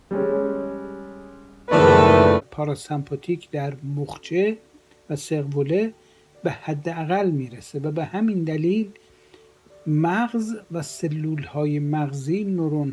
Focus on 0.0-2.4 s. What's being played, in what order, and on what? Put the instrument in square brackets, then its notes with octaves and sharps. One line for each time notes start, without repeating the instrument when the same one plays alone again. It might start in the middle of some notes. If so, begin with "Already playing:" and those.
[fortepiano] G3 G#3 C#4
[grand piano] F#1 F3 D5 [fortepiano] A2 D#3 G#3 [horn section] A3 [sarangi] B4